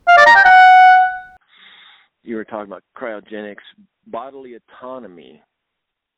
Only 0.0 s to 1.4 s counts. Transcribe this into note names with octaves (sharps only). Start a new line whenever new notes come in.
F5
D5
A#5
G5
F#5